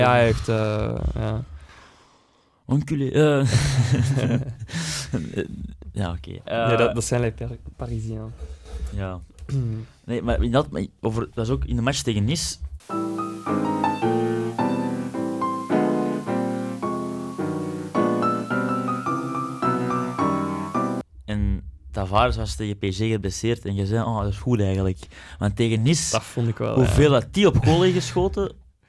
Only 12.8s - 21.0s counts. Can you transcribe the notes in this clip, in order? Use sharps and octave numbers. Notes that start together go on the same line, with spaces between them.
A2 E3 G3 E6
D#6
G2 D#3 G#3 C4 D#4 D6
A#5
A5
A#2 F3 A3 G5
E2 B2 G3 C4 A5
A2 E3 G3 C4
C6
D2 D3 F3 G#3 B3
A#2 G3 C4
F2 C3 F3 G#3 C#6
G2 D#3 F#3
A#2 F3 G#3 B3 D4 C#6
E6
B2 G3 C4 F6
E6
D#6
C#2 C3 E3 D6
D6
C2 B2 F#3 B3 E6
D6
F#2 D#3 G3 C#6
B2 G3 C4 E4 D6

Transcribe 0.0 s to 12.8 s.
ja, hij heeft... Uh, ja. Enculé. Uh. ja, oké. Okay. Uh, nee, dat, dat zijn les Parisiens. Ja. nee, maar, dat, maar over, dat was ook in de match tegen Nice.